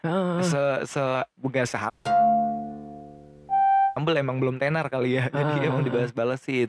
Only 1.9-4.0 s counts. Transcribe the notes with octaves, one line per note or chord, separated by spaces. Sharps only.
D2 F5
G5